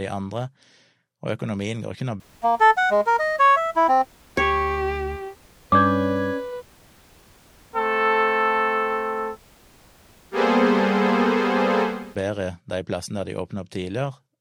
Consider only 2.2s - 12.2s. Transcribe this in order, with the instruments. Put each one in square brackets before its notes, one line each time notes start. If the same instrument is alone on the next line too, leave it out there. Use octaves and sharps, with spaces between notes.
[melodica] A#3
A4
F#5
G#3
A#4
D#5
C#5
E5
E4
C4
[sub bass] D2 [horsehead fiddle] G4 [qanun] C#5
[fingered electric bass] G2 [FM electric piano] C#4 D5 G#6 [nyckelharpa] B4 [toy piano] C#5 D6
[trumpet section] A3 C4 A4
[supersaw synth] G3 A#3 B3 G#4 A4 C5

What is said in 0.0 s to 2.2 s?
de andre. Og økonomien går ikke noe